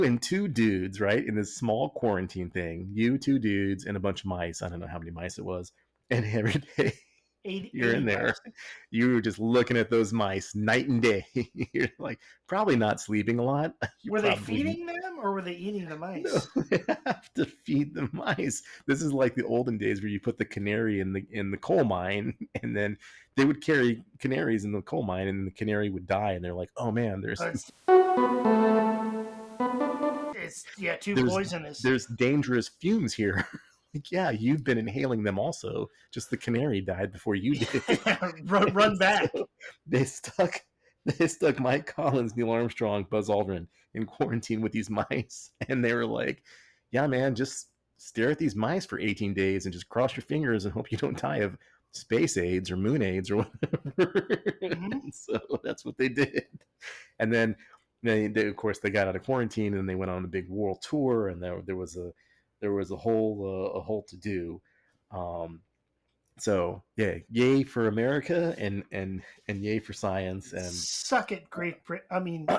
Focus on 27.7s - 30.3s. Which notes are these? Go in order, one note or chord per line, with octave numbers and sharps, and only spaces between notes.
F#4
B3
A3
B3
D4
D4